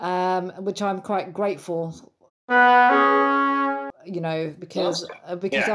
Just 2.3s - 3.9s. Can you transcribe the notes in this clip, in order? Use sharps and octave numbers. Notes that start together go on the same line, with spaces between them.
B3 B4
C#4 G#4